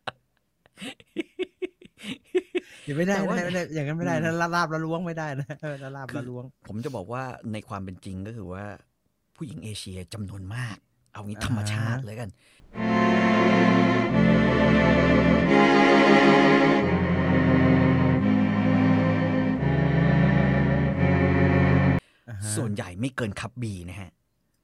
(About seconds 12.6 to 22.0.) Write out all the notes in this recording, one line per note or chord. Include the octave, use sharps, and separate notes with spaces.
A#2 F#3 A3 C4 F4
D2 C3 F3 A3 D4
D#3 G#3 C#4 F4 G#4
F2 C3 D#3 F#3
G#2 E3 G3 C4
D2 C#3 E3 G3
F2 C#3 F#3